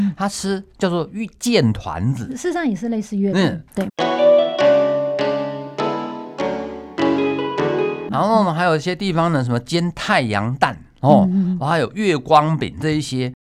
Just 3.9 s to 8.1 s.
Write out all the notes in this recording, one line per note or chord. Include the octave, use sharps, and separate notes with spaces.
E3 B3 F#4 B4 C#5
D5
E5
C#3 G#3 D4 F#4 D5
C#3 G#3 D4
D3 G#3 B3 E4 A4 B4
D2 D3 F#3 C#4
F#2 C#3 G#3 C#4 E4
G#4
B4
E2 D3 G#3 F#4
G#4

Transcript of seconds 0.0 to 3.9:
他吃叫做玉煎团子，事实上也是类似月饼，嗯，对。